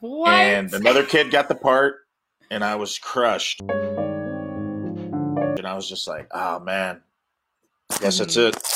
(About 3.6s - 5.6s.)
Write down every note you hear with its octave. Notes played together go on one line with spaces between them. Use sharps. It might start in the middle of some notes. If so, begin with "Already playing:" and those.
Already playing: G2
G#3 C#5
D#3 D5
C4
G#2
F3
D3
D5
C#5